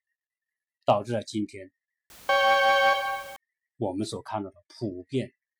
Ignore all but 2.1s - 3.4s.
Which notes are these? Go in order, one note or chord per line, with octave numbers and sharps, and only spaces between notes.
C#5 G5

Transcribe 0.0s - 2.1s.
导致了今天